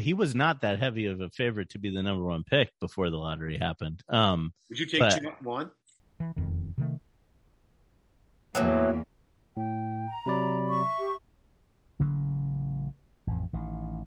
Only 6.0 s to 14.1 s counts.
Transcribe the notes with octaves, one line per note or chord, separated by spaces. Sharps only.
E3
E1 F2 D#3
C3 D#3 A3
E2 A2 E3 F#3 A#3
A2 G5
A#5
C3 F#3 D5 B5
E5 C#6
G4
A1 C#3 F#3 A#3
A1 F2
A1 D#3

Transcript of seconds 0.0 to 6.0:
He was not that heavy of a favorite to be the number one pick before the lottery happened. Um, Would you take Chet one?